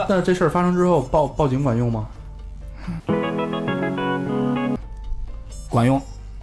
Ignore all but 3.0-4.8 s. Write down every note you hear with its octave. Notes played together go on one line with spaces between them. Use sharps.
E3 G#3 B3 B4
G#4 C#5
B4 E5
G#4 C#5
C#3 F#3 C#4 G#4 C#5
E4 G#4
F#4 B4
C#3 G#3 B3
G#4 C#5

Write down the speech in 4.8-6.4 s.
管用，